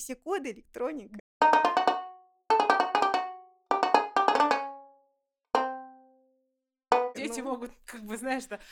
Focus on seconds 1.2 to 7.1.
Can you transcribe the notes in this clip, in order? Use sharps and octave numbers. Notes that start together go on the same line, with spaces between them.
D#4
D#4
F4
F#4
F#4
A4
G#4
G4
F#4
G#4
G4
F#4
G4
F#4
G#4
G4
G#4
C#4
D4
C#4
C4
B3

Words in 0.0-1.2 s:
все коды, электроника.